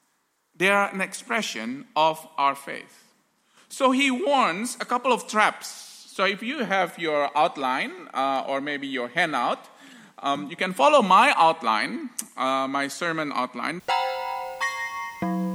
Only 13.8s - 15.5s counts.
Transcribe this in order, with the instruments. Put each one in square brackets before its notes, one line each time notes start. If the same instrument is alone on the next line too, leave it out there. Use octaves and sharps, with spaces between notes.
[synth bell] C5 F#5 G5 A#5 B5
A#5 C#6 A#6 C7
F#3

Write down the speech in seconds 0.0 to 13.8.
They are an expression of our faith. So he warns a couple of traps so if you have your outline uh, or maybe your handout, um, you can follow my outline, uh, my sermon outline.